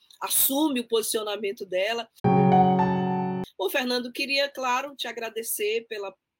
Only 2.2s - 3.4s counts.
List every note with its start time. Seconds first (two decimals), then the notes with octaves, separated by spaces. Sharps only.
2.24 C#3 F#3 G5
2.52 F#5
2.79 A5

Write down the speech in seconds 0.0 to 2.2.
assume o posicionamento dela.